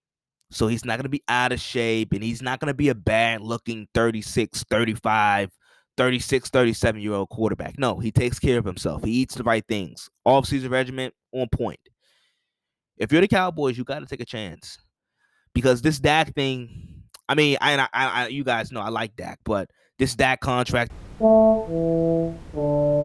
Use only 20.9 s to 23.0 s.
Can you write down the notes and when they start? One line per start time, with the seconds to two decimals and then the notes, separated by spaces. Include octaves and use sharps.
21.21 A3
21.66 E3
22.55 D3